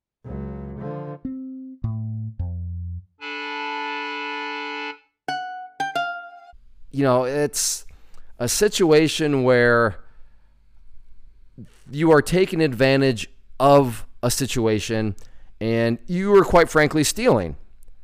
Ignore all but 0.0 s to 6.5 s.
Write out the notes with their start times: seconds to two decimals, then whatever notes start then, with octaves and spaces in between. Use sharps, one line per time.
0.25 C#2 F#3
0.79 D3 F3
1.25 C4
1.84 A2
2.39 F2
3.21 D4 A4 G#5 A5 B5
5.28 F#5
5.80 G5
5.95 F5